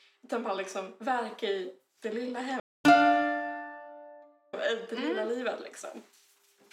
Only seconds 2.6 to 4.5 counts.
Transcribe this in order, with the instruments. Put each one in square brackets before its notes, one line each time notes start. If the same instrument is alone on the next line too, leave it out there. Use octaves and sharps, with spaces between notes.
[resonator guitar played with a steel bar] D4 F5